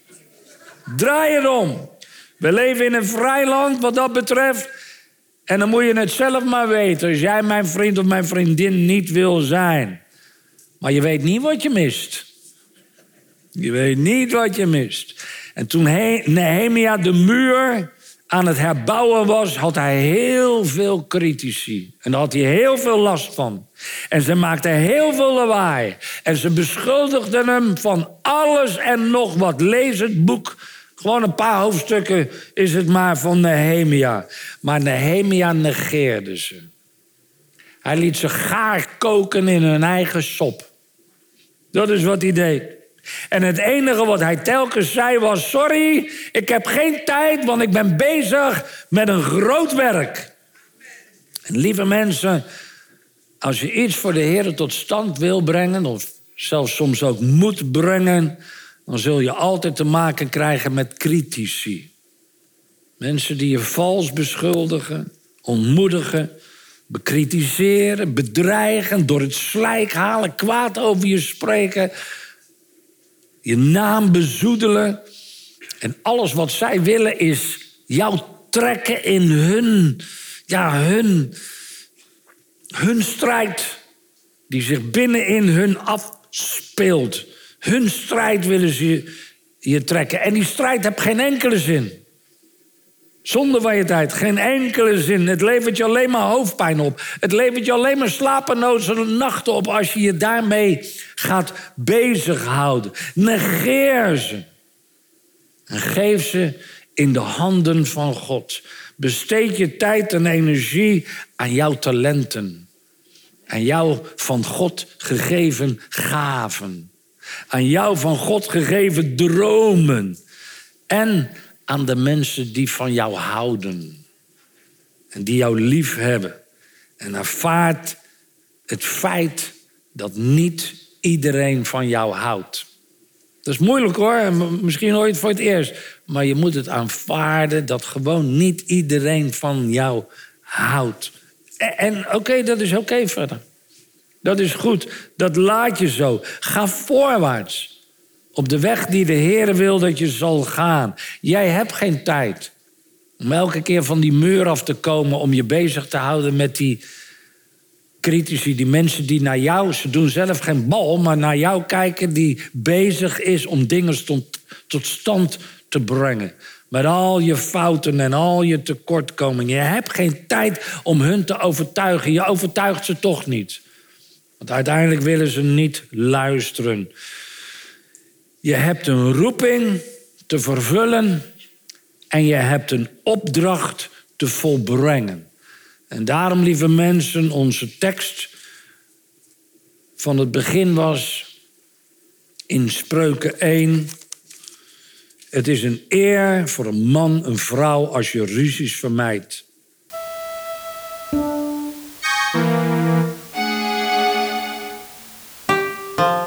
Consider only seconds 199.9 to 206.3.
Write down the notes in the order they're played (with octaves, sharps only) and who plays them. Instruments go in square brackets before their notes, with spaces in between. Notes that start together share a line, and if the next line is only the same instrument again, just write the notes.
[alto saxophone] E5
[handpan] D4
[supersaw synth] G#5 C#6 D#6 G6 A#6 C#7
E3 A#3
[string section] A3 D4 G#4 F#5
[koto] G4
F3